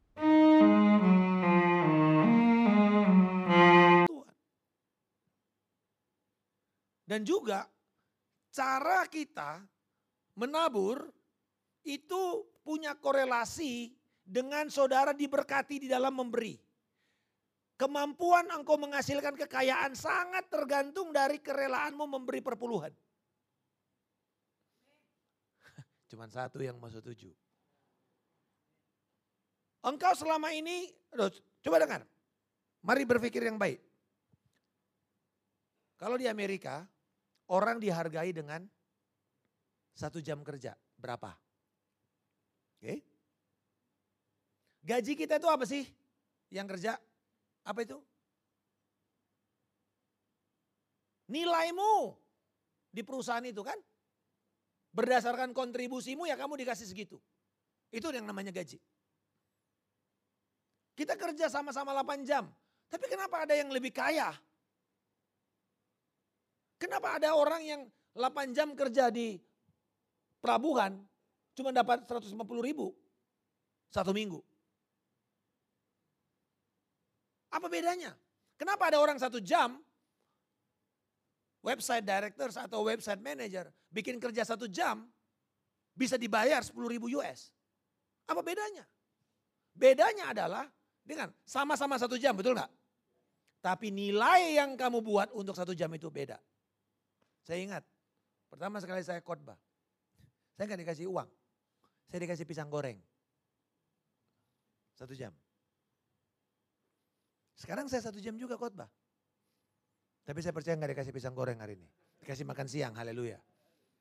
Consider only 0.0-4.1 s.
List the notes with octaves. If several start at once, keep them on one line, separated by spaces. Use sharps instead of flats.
D#4
G#3
F#3
F3
D#3
A#3
G#3
F#3
F3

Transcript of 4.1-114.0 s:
Tuhan. Dan juga cara kita menabur itu punya korelasi dengan saudara diberkati di dalam memberi. Kemampuan engkau menghasilkan kekayaan sangat tergantung dari kerelaanmu memberi perpuluhan. Cuman satu yang mau setuju. Engkau selama ini, coba dengar. Mari berpikir yang baik. Kalau di Amerika, orang dihargai dengan satu jam kerja. Berapa? Oke. Gaji kita itu apa sih? Yang kerja? Apa itu? Nilaimu di perusahaan itu kan? Berdasarkan kontribusimu ya kamu dikasih segitu. Itu yang namanya gaji. Kita kerja sama-sama 8 jam. Tapi kenapa ada yang lebih kaya? Kenapa ada orang yang 8 jam kerja di pelabuhan cuma dapat 150 ribu satu minggu? Apa bedanya? Kenapa ada orang satu jam website directors atau website manager bikin kerja satu jam bisa dibayar 10 ribu US? Apa bedanya? Bedanya adalah dengan sama-sama satu jam, betul nggak? Tapi nilai yang kamu buat untuk satu jam itu beda. Saya ingat, pertama sekali saya khotbah. Saya nggak dikasih uang. Saya dikasih pisang goreng. Satu jam. Sekarang saya satu jam juga khotbah. Tapi saya percaya nggak dikasih pisang goreng hari ini. Dikasih makan siang, haleluya.